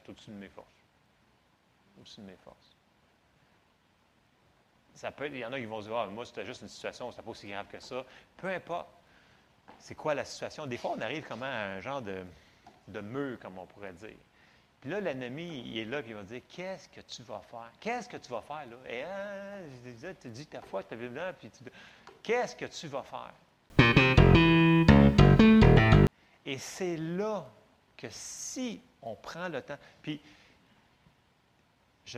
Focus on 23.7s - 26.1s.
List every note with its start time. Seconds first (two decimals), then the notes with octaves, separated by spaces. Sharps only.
23.79 A#2
23.96 C3
24.17 F1
24.34 E3
24.88 C#2
25.18 F#1
25.39 A3
25.61 D#1
25.77 A2
25.92 G1